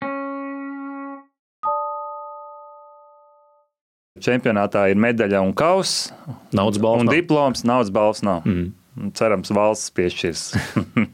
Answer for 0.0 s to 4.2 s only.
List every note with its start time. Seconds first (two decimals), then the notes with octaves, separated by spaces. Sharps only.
0.02 C#4
1.63 D5 A5 D#6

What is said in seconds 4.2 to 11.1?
čempionātā ir medaļa un kausa. Naudas balvas. Un nav. diploms, naudas balvas nav. Mm. Cerams, valsts piešķirs.